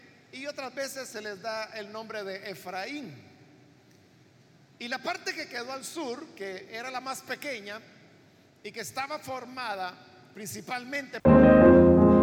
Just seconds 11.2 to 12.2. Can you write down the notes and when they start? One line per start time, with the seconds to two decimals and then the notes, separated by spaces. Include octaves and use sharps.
11.25 D#2 D#3 G#3 C4 C5
11.43 D#5
11.61 F2 F3 G#3 C5
11.97 A#2 F3 G#3 C4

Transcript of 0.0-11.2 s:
y otras veces se les da el nombre de Efraín. Y la parte que quedó al sur, que era la más pequeña y que estaba formada principalmente